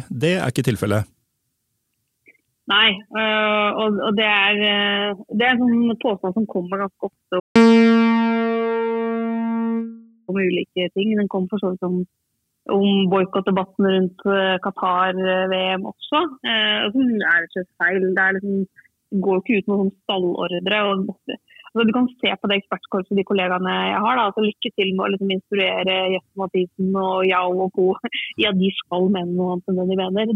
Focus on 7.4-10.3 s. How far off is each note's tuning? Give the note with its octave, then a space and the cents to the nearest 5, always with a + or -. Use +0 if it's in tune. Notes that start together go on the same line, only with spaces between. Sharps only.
A#3 -40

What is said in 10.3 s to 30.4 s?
om ulike ting. Den kommer for så vidt om, om boikottdebatten rundt øh, Qatar-VM også. Det er rett feil. Det er liksom, går ikke ut noen sånn stallordre. og altså, Du kan se på det ekspertkorpset de kollegaene jeg har. Da, altså Lykke til med å liksom, instruere Jesper Mathisen og Jao og co. at de skal mene noe annet enn det de mener.